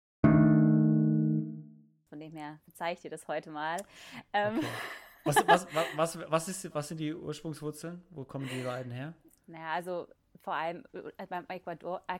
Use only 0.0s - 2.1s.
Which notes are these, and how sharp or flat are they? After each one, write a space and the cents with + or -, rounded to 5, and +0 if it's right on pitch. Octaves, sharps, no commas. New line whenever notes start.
D#3 +0 A3 +0 D4 +0